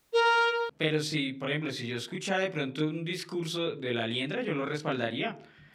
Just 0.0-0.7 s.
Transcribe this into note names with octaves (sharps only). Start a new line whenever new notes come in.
A#4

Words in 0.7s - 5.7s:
Pero si, por ejemplo, si yo escuchara de pronto un discurso de la liendra, yo lo respaldaría.